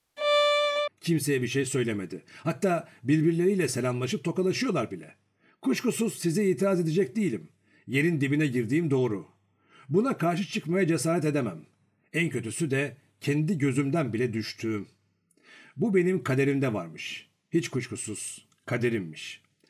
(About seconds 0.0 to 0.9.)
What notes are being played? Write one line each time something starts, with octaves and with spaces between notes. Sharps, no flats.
D5